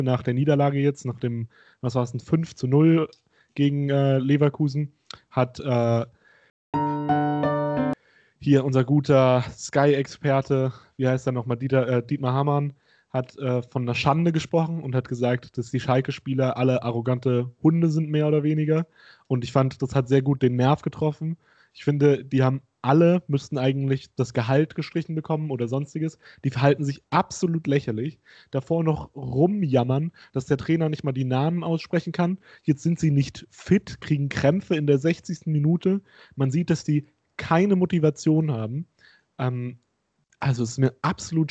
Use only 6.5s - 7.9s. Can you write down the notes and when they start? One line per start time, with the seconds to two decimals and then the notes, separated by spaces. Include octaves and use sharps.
6.74 D3 A#5
7.09 D3 F#5
7.43 D3 D5
7.77 C4 C5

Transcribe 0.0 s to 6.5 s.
nach der Niederlage jetzt, nach dem, was war es, ein 5 zu 0 gegen äh, Leverkusen, hat äh,